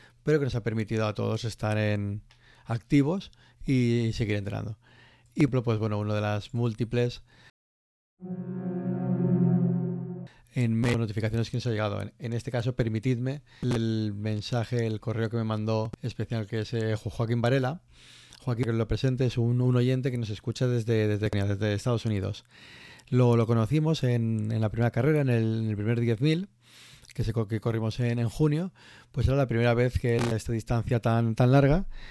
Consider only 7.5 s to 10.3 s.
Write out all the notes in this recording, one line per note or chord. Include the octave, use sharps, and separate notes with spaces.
C3 F3 F#3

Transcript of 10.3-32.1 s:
en medio notificaciones que nos ha llegado. En, este caso, permitidme el mensaje, el correo que me mandó especial, que es eh, Joaquín Varela. Joaquín, que lo presente, es un, oyente que nos escucha desde, desde, desde Estados Unidos. Lo, lo conocimos en, en, la primera carrera, en el, en el primer 10.000 que, se, que corrimos en, en, junio, pues era la primera vez que él, esta distancia tan, tan larga